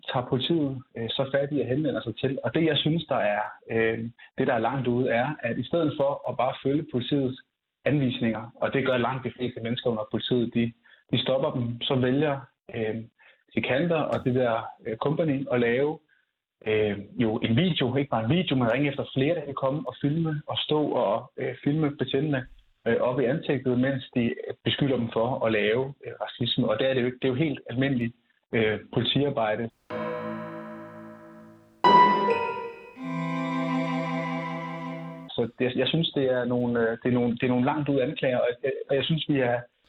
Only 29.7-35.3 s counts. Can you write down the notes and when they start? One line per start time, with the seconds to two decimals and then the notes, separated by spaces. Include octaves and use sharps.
29.90 A1
31.84 F3 G3 G#3 B5
32.28 A#4 D#7
32.98 E3 C4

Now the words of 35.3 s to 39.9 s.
Så det, jeg synes, det er nogle, øh, det er nogle, det er nogle langt ud anklager, og, jeg, og jeg synes, vi er